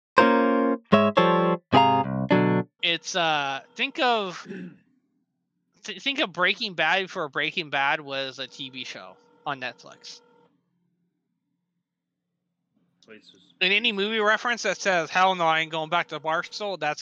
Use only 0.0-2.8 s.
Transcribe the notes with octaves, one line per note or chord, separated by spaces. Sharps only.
A#3 C#4 D#4 F4 A#4 C5
G#2 G#3 C#5 E5
F3 G3 A4 C5 C#5
G#2 C3 G#4 A#4 F5 A#5
C2
B2 D3 F#3 D4